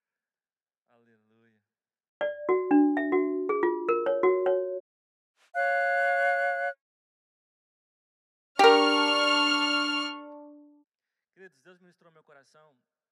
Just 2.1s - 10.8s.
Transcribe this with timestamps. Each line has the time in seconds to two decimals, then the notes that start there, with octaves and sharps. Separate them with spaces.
2.21 D5
2.49 F#4
2.71 D4
2.97 E5
3.12 F#4
3.49 G#4
3.63 F4
3.89 A#4
4.06 C#5
4.23 F#4
4.46 C#5
5.55 C#5 F5 F#6
8.59 D4 G4 A#4 C#6 F6